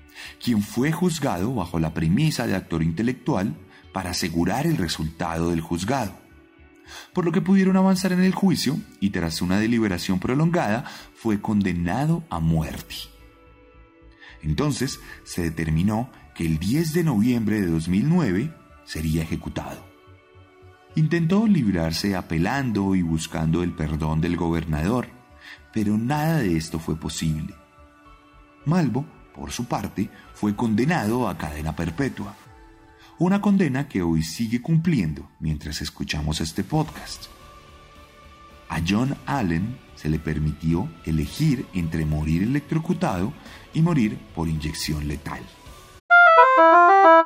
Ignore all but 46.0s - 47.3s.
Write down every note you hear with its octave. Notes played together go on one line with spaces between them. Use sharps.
F5
E5
B4
C5
E4
F4
G4
E4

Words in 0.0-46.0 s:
quien fue juzgado bajo la premisa de actor intelectual para asegurar el resultado del juzgado. Por lo que pudieron avanzar en el juicio y tras una deliberación prolongada fue condenado a muerte. Entonces se determinó que el 10 de noviembre de 2009 sería ejecutado. Intentó librarse apelando y buscando el perdón del gobernador, pero nada de esto fue posible. Malvo por su parte, fue condenado a cadena perpetua. una condena que hoy sigue cumpliendo mientras escuchamos este podcast. A John Allen se le permitió elegir entre morir electrocutado y morir por inyección letal.